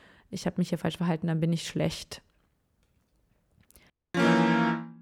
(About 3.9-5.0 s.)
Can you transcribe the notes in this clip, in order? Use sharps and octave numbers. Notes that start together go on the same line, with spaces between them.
E3 F3 A#3 C#4 D#4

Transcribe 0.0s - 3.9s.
ich habe mich hier falsch verhalten, dann bin ich schlecht.